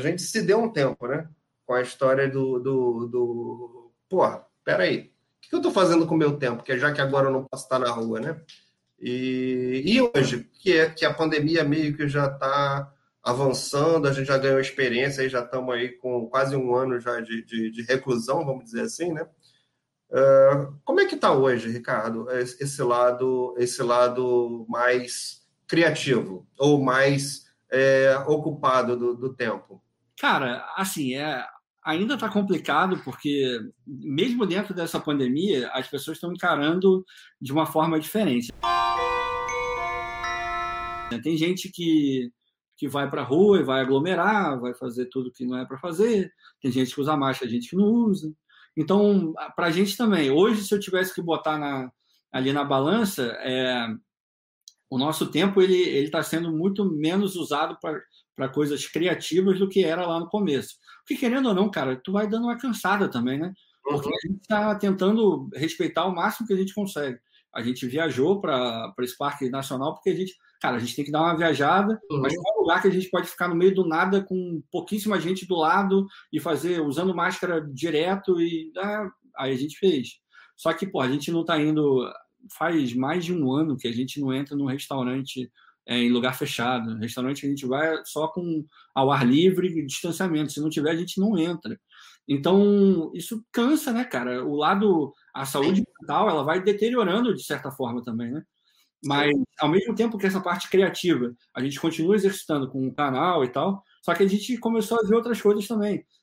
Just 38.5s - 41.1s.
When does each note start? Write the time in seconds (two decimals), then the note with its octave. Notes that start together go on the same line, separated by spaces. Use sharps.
38.63 F4 G5 A#5 C6 D6
38.97 B4 B6
39.49 B4 C#7
39.79 F4
40.24 E6 A6 B6